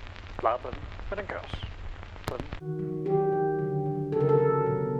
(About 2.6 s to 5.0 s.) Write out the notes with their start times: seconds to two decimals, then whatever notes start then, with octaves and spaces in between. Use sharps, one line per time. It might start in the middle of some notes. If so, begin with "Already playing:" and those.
Already playing: D#3 F#4
2.79 F#3
3.05 D#3 G4
3.32 F#3
3.59 D3
3.86 F#3
4.12 C#3 A4
4.21 A#4
4.29 A4
4.39 F#3
4.66 B2